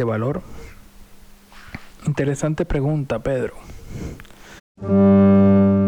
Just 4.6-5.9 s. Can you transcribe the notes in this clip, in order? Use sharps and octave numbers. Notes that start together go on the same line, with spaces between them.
G2 G3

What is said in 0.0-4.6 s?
valor. Interesante pregunta, Pedro.